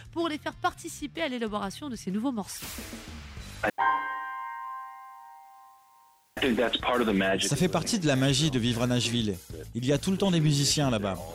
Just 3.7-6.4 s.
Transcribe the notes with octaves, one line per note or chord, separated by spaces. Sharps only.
G5 A#5 C6 G6